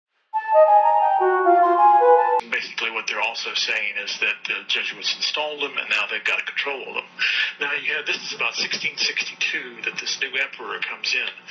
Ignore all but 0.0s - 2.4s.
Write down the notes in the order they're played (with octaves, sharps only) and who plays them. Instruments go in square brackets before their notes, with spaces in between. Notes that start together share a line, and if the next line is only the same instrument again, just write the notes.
[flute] A5
D#5
G#5
A#5
G5
F#4
F4
C6
G#5
B4
A5